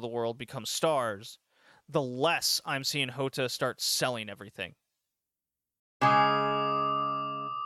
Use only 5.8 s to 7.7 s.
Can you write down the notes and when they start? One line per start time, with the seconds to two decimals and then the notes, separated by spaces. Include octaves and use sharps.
6.01 C#3 G#3 D6 D#6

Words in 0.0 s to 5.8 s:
the world become stars, the less I'm seeing Hotta start selling everything.